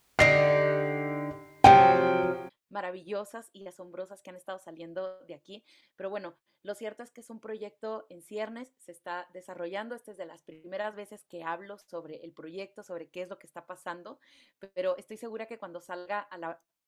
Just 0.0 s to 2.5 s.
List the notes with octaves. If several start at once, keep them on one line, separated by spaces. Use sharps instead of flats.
D3 D#4 G4 C7
C3 F3 F#3 G5